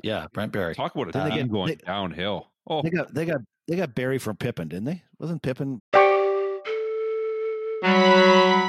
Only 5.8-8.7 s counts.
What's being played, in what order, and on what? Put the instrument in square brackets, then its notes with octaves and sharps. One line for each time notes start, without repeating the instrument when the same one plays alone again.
[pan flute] G4 [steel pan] D5 G5 C#6
[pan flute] A4
[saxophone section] F#3 [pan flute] G3 [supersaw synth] B5 B6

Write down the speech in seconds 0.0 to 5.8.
Yeah, Brent Barry. Talk about it. Didn't they going they- downhill. Oh, They got they got they got Barry from Pippen, didn't they? Wasn't Pippen?